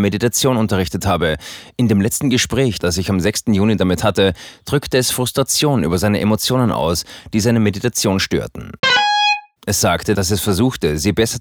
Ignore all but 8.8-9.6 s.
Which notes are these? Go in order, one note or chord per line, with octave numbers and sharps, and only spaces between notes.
C5
B4
G#5